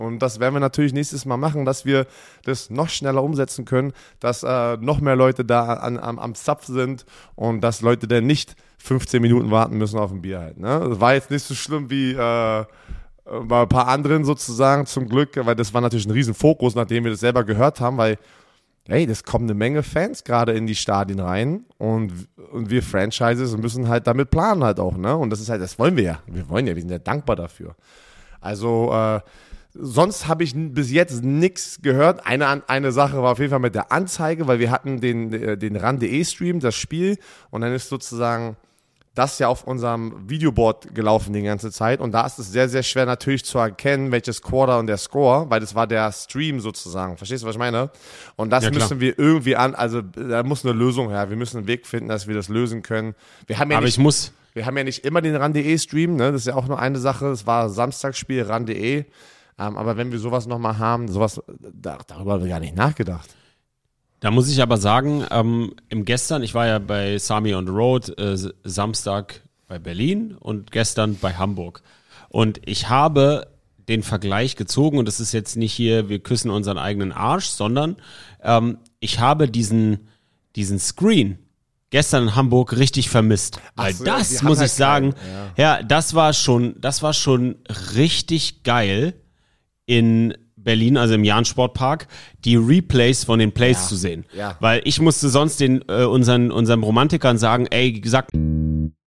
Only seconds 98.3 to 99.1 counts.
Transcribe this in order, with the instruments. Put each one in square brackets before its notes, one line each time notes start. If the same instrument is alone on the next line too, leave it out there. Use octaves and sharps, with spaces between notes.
[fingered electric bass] D#2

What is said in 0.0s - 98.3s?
Und das werden wir natürlich nächstes Mal machen, dass wir das noch schneller umsetzen können, dass äh, noch mehr Leute da an, am, am Zapf sind und dass Leute dann nicht 15 Minuten warten müssen auf ein Bier halt. Ne? Das war jetzt nicht so schlimm wie äh, bei ein paar anderen sozusagen zum Glück, weil das war natürlich ein Riesenfokus, nachdem wir das selber gehört haben, weil hey, das kommen eine Menge Fans gerade in die Stadien rein und, und wir Franchises müssen halt damit planen halt auch, ne? Und das ist halt, das wollen wir ja. Wir wollen ja, wir sind ja dankbar dafür. Also, äh, sonst habe ich bis jetzt nichts gehört. Eine, eine Sache war auf jeden Fall mit der Anzeige, weil wir hatten den, äh, den RAN.de Stream, das Spiel, und dann ist sozusagen das ja auf unserem Videoboard gelaufen die ganze Zeit und da ist es sehr, sehr schwer natürlich zu erkennen, welches Quarter und der Score, weil das war der Stream sozusagen. Verstehst du, was ich meine? Und das Ja, müssen wir irgendwie an, also da muss eine Lösung her. Wir müssen einen Weg finden, dass wir das lösen können. Wir haben ja Aber nicht ich muss, wir haben ja nicht immer den RAN.de Stream, ne? Das ist ja auch nur eine Sache. Es war Samstagsspiel RAN.de. Ähm, aber wenn wir sowas nochmal haben, sowas, da, darüber haben wir gar nicht nachgedacht. Da muss ich aber sagen, ähm, im gestern, ich war ja bei Sami on the Road, äh, Samstag bei Berlin und gestern bei Hamburg. Und ich habe den Vergleich gezogen, und das ist jetzt nicht hier, wir küssen unseren eigenen Arsch, sondern ähm, ich habe diesen, diesen Screen gestern in Hamburg richtig vermisst. Weil so, ja, das, muss halt ich sagen, keinen, ja, das war schon, das war schon richtig geil in Berlin, also im Jahn Sportpark, die Replays von den Plays zu sehen. ja. Weil ich musste sonst den äh, unseren unseren Romantikern sagen, ey, sag